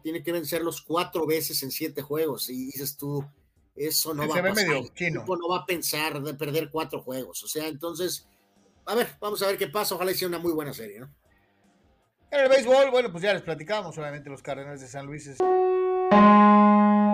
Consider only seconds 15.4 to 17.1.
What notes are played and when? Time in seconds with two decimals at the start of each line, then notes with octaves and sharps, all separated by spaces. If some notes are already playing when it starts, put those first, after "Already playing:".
Already playing: F#4
16.11 G#3